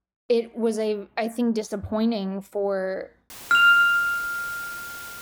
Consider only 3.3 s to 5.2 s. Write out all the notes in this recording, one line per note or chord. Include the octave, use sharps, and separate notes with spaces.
F6 F7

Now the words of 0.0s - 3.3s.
it was a I think disappointing for